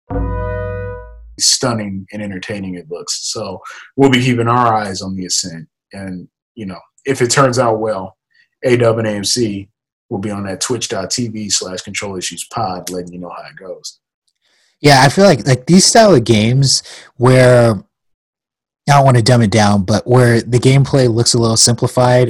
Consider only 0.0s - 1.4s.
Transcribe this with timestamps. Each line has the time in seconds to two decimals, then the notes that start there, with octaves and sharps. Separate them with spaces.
0.10 A1 G2 F3 B4 D#5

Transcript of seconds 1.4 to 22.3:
stunning and entertaining it looks. So we'll be keeping our eyes on the ascent. And, you know, if it turns out well, AW and AMC will be on that twitch.tv slash control issues pod, letting you know how it goes. Yeah, I feel like like these style of games where I don't want to dumb it down, but where the gameplay looks a little simplified